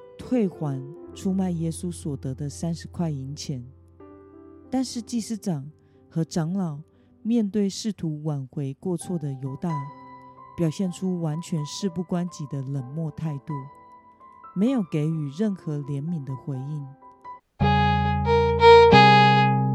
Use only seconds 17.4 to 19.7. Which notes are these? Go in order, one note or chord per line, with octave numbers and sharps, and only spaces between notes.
E2 C#3 G3 G#4
A#4
A#4
C3 G3 C4 G#4